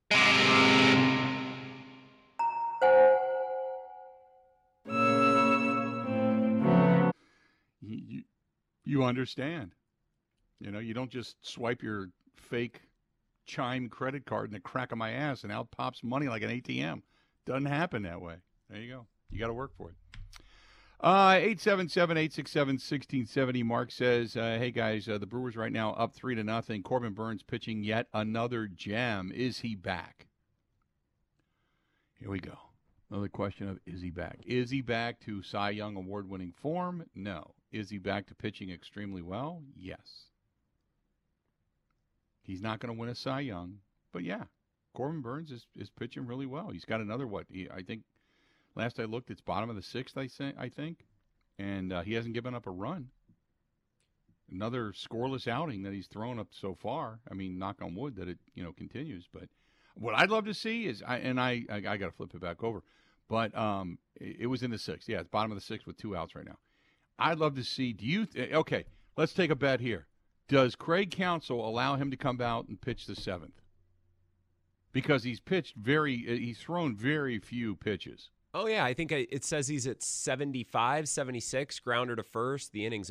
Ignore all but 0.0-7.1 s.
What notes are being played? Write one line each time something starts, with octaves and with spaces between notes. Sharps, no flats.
C3 G#3
A#5
C5 F#5 G#5
A#2 C#3 C#5 E6
A2 C4
C#3 F3 F#3 A3 B3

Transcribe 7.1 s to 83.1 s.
you you understand. You know, you don't just swipe your fake chime credit card in the crack of my ass and out pops money like an ATM. Doesn't happen that way. There you go. You got to work for it. Uh, 877-867-1670. Mark says, uh, hey, guys, uh, the Brewers right now up three to nothing. Corbin Burnes pitching yet another gem. Is he back? Here we go. Another question of is he back? Is he back to Cy Young award winning form? No. Is he back to pitching extremely well? Yes. He's not going to win a Cy Young, but yeah, Corbin Burnes is, is pitching really well. He's got another what? He, I think last I looked, it's bottom of the sixth. I say, I think, and uh, he hasn't given up a run. Another scoreless outing that he's thrown up so far. I mean, knock on wood that it you know continues. But what I'd love to see is, I, and I I, I got to flip it back over, but um, it, it was in the sixth. Yeah, it's bottom of the sixth with two outs right now. I'd love to see. Do you? Th- okay, let's take a bet here. Does Craig Counsell allow him to come out and pitch the seventh? Because he's pitched very, uh, he's thrown very few pitches. Oh yeah, I think it says he's at 75, 76, grounder to first, the inning's